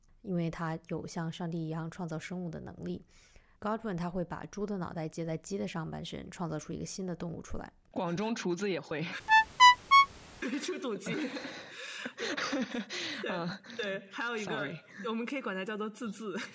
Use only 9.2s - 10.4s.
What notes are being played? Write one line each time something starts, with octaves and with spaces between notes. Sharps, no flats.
A5
B5
C#6